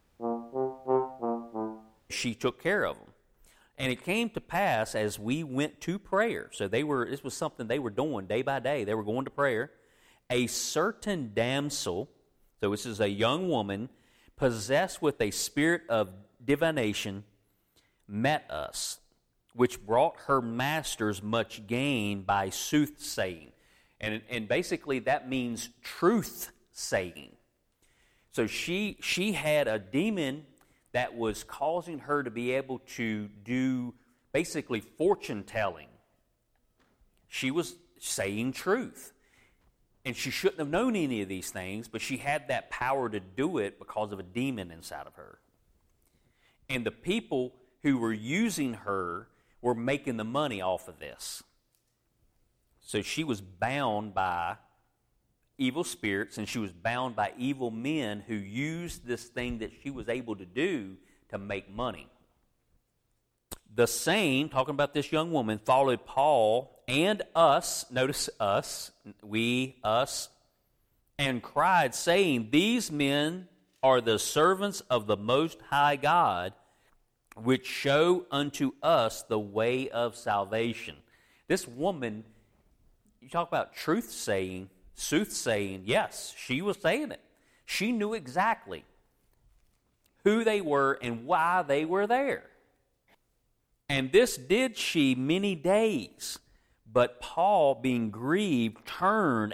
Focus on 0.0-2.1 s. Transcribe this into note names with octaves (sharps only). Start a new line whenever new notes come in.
A#2
C3
C3
A#2
A2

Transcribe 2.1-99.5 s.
she took care of them. And it came to pass as we went to prayer. So they were this was something they were doing day by day. They were going to prayer. A certain damsel, so this is a young woman, possessed with a spirit of divination, met us, which brought her masters much gain by soothsaying. And, and basically, that means truth saying. So she, she had a demon that was causing her to be able to do basically fortune telling. She was saying truth. And she shouldn't have known any of these things, but she had that power to do it because of a demon inside of her. And the people who were using her were making the money off of this. So she was bound by evil spirits and she was bound by evil men who used this thing that she was able to do to make money. The same, talking about this young woman, followed Paul and us, notice us, we, us, and cried, saying, These men are the servants of the Most High God, which show unto us the way of salvation. This woman you talk about truth saying, soothsaying. Yes, she was saying it. She knew exactly who they were and why they were there. And this did she many days. But Paul, being grieved, turned